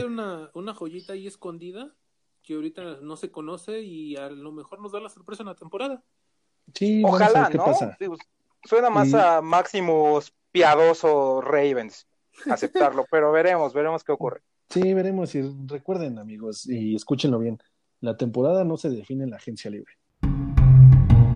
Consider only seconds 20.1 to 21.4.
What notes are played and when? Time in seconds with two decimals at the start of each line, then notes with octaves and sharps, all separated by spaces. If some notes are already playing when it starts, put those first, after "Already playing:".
20.23 C#3
20.57 C3
20.92 F#2
21.10 A#2